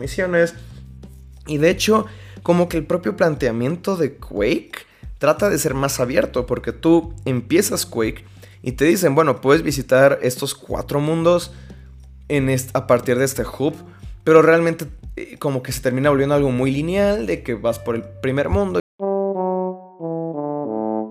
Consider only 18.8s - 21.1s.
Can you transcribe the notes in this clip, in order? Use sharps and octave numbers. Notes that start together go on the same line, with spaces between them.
G3
F#3
E3
D3
A2